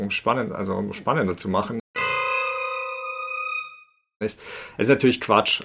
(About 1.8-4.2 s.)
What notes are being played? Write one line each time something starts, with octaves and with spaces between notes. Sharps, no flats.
B4 C5 D#6